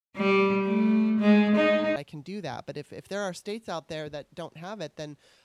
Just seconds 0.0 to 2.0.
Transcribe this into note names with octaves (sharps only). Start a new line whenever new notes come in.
G3
A3
G#3
D#4